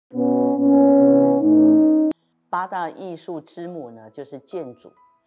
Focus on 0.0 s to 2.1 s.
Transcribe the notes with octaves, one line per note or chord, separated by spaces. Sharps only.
B2 B3 C#4
A#2 B3 C#4
C3 E3
A2 E3 C#4 D#4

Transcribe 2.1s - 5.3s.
八大艺术之母呢就是建筑，